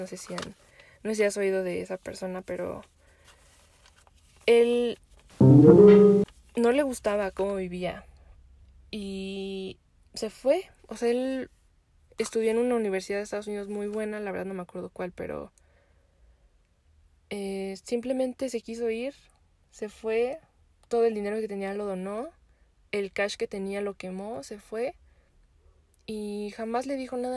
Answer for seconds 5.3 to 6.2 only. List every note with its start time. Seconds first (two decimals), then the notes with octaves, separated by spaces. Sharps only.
5.41 C3
5.49 D3
5.58 D#3
5.64 F3 A#4
5.75 G3 G#4